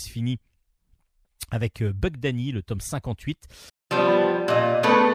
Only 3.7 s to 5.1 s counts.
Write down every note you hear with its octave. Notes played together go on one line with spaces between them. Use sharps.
F3 G3 B3
A#2 D#5
A3 B3 G#4 A4 B4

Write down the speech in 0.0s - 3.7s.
se finit avec euh, Buck Danny, le tome 58.